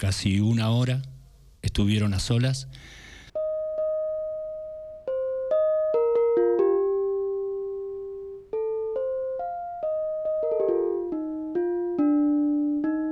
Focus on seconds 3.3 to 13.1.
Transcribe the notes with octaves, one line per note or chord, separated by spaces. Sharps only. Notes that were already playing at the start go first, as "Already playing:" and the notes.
D#5
D#5
C5
D#5
A#4
A#4
F4
G4
A4
C5
F5
D#5
D#5
A#4
A4
G4
F4
D#4
F4
D4
D#4